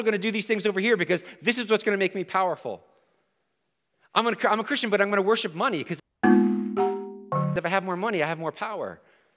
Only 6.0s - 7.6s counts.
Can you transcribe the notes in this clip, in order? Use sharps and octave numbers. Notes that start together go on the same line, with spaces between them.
G#3 A#3 B3 D#4 F4
G4 F#5 A#5
D3 F#3